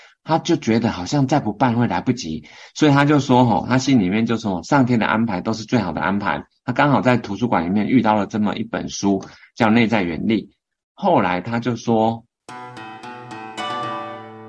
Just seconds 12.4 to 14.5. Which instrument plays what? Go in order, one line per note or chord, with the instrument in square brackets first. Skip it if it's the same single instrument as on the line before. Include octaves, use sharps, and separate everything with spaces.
[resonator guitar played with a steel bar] B2
A2
B2
A2
[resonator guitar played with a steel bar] A2 [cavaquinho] D5 F#5 B5
[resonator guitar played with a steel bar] B2
A2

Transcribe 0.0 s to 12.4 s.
他就觉得好像再不办会来不及，所以他就说：“吼，他心里面就说，上天的安排都是最好的安排。”他刚好在图书馆里面遇到了这么一本书，叫《内在原力》。后来他就说